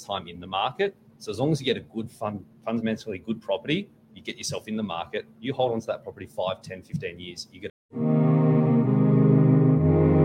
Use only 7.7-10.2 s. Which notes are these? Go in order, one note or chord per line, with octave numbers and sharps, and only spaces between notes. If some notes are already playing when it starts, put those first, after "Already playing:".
C3 D#3 A#3
C3 D#3 G#3
F2 D#3 G#3 C4